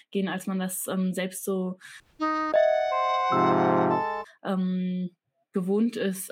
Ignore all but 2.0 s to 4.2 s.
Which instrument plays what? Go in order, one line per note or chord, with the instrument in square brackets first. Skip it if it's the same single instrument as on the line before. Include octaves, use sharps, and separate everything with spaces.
[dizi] D#4
[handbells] D#5 E5 [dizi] F#5
[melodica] C5
[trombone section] G#2 C3 F3 [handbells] E6
[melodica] G#3 A4 A5